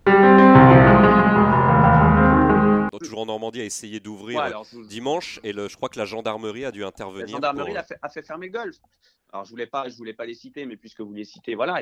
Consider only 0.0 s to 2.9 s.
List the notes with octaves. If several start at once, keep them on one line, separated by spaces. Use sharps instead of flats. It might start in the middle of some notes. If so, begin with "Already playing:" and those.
G3
C4
C4
C2
F3
G#3
G#3
G#3
F1
F1
D#2
D#2
G#3
C4
D#3
G#3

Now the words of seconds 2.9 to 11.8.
toujours en Normandie, a essayé d'ouvrir dimanche. Et le, je crois que la gendarmerie a dû intervenir. La gendarmerie a, fait, a, fait, fermer le golf. Alors, je voulais pas, je voulais pas les citer, mais puisque vous les citez, voilà,